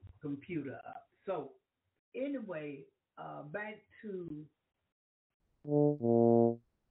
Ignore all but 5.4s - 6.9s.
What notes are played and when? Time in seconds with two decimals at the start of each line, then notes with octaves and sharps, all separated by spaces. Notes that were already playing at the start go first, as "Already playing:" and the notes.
5.67 D3
6.02 A#2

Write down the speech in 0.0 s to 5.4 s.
computer up. So anyway, uh, back to